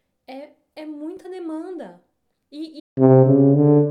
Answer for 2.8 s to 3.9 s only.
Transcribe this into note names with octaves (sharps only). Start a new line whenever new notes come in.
C3
C#3
D3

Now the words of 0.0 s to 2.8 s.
É, é muita demanda. E,